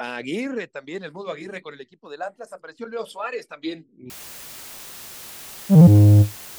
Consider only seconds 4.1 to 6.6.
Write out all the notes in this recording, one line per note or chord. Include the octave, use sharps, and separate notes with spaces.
G3
D#3
F3
G#2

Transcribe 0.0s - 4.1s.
Aguirre también, el modo Aguirre con el equipo del Atlas, apareció Leo Suárez también,